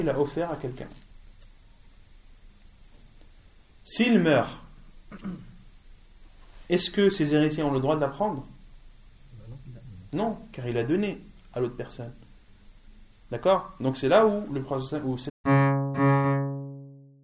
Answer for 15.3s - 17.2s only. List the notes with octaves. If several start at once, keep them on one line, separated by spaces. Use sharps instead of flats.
C#3
C#3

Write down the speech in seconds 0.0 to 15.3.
il l'a offert à quelqu'un. S'il meurt, est-ce que ses héritiers ont le droit d'apprendre Non, car il a donné à l'autre personne. D'accord? Donc c'est là où c'est